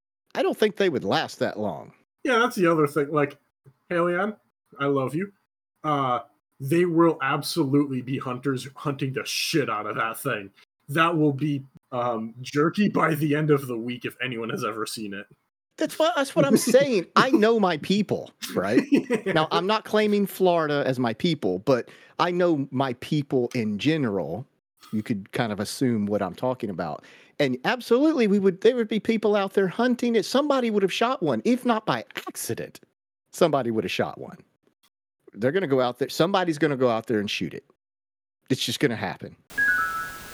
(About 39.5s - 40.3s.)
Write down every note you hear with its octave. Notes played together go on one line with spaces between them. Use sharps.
G#6
F#6
E6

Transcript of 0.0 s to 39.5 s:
I don't think they would last that long. Yeah, that's the other thing. Like, Hellion, I love you. Uh, they will absolutely be hunters hunting the shit out of that thing. That will be um, jerky by the end of the week if anyone has ever seen it. That's what that's what I'm saying. I know my people, right? Now, I'm not claiming Florida as my people, but I know my people in general. You could kind of assume what I'm talking about. And absolutely, we would there would be people out there hunting it. Somebody would have shot one, if not by accident. Somebody would have shot one. They're going to go out there. Somebody's going to go out there and shoot it. It's just going to happen.